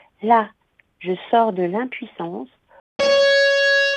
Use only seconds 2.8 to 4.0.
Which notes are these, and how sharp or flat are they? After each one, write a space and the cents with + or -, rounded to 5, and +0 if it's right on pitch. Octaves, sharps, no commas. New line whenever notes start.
C#5 +5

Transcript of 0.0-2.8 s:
là, je sors de l'impuissance